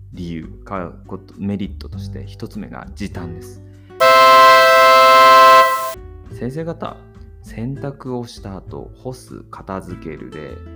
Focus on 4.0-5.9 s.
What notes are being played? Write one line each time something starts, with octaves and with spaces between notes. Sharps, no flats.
C5 E5 C6